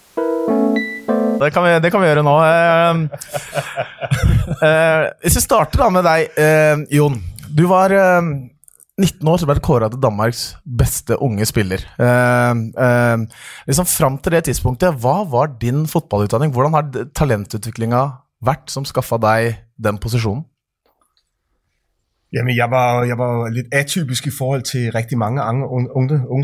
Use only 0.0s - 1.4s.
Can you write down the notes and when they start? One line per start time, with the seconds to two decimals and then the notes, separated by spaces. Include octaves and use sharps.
0.17 E4 A#4 B4
0.48 A3 B3 C#4
0.76 B6
1.08 A3 B3 C5 D5